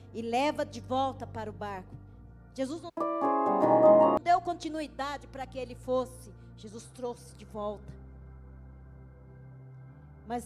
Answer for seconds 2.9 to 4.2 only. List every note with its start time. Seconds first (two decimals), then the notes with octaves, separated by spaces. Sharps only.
2.97 E4 D5
3.21 C#4 G#4 C5
3.46 G3 B3
3.61 B2 D#3 E3 F#3
3.83 G#3 D#5
4.00 F3 C#4 A#5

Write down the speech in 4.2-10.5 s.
deu continuidade para que ele fosse. Jesus trouxe de volta mas